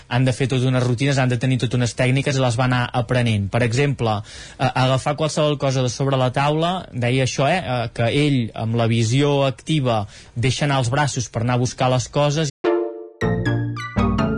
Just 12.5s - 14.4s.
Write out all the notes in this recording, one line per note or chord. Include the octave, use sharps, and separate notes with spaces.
E4 F4 A4 A#4 D5
G#1 A#2 F3 A4 A#6
A#2 D4 G#6
D6 F#6 B6
A#1 G2 G3 A#3 C#6 D#6
A1 E2 C#3 A3 D#6 F6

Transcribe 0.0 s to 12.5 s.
han de fer totes unes rutines, han de tenir totes unes tècniques i les va anar aprenent. Per exemple, eh, agafar qualsevol cosa de sobre la taula, deia això eh, eh, que ell amb la visió activa deixa anar els braços per anar a buscar les coses